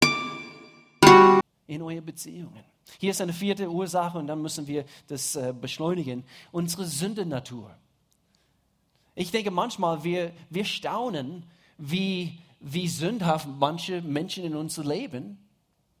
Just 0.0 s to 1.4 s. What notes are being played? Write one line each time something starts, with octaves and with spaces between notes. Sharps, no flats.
D6
G3 F#4